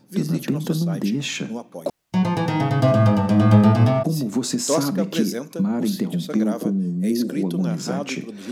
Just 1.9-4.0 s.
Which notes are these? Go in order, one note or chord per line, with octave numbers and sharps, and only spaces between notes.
F#3
F3
E3
D#3
C#3
C#3
C3
A2
G#2
G2
G#2
A2
G#2
A2
A#2
C3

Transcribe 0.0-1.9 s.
Visite nosso Benta não site deixa. no Apoia-se.